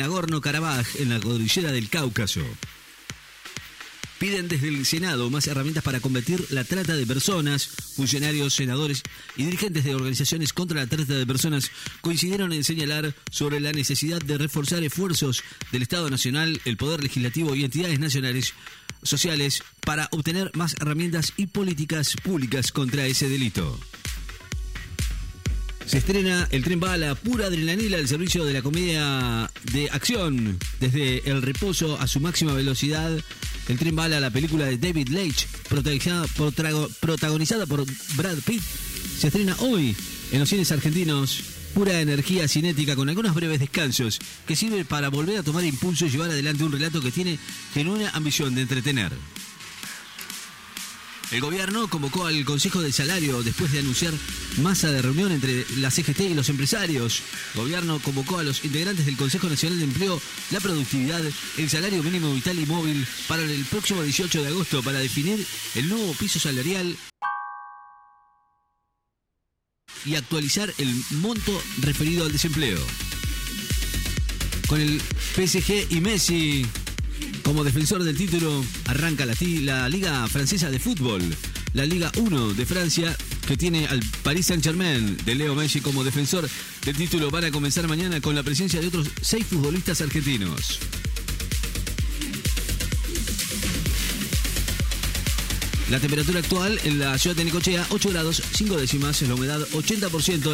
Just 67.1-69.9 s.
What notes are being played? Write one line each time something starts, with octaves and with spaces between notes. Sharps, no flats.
G#5 B5 C#6 D6 G6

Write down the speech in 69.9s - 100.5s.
y actualizar el monto referido al desempleo. Con el PSG y Messi como defensor del título, arranca la, la Liga Francesa de Fútbol, la Liga 1 de Francia, que tiene al Paris Saint-Germain de Leo Messi como defensor del título. Van a comenzar mañana con la presencia de otros seis futbolistas argentinos. La temperatura actual en la ciudad de Nicochea, 8 grados 5 décimas, la humedad 80%,